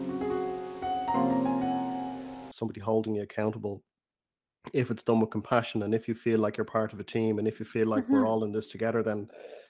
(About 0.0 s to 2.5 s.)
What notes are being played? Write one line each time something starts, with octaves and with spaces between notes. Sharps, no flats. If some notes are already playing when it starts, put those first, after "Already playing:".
Already playing: C#3 F#3 C4
F#4
G#4
F#4
F#5
A#5
C3 F3 A#3 C#4 C6
A#5
G#5
F#5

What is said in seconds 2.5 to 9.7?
somebody holding you accountable, if it's done with compassion and if you feel like you're part of a team and if you feel like we're Mhm. all in this together, then